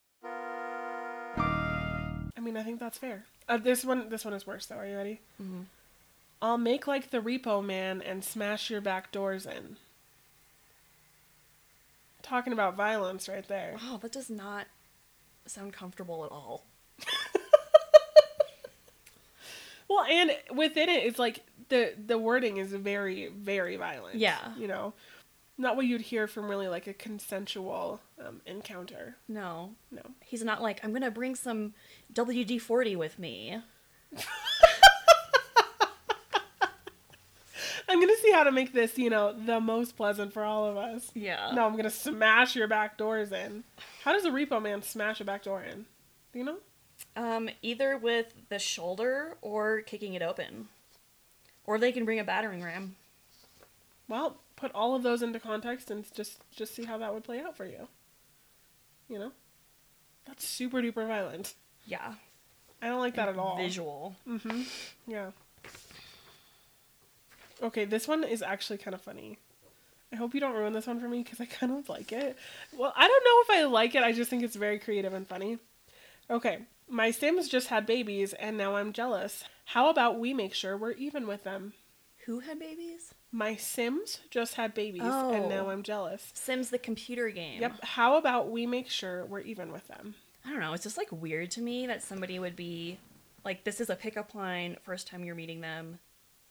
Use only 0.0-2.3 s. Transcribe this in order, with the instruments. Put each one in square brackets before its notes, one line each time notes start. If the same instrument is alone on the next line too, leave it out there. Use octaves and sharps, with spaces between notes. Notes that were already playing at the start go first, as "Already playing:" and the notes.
[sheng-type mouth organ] B3 F4 A#4
[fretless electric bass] D#1 [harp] D#4 D6 [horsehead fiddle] D#5 F5